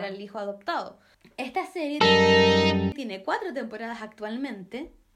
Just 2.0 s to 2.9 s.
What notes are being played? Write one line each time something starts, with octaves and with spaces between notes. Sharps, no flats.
F#2 G3 D#4 A4 A#4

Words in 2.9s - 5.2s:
tiene cuatro temporadas actualmente.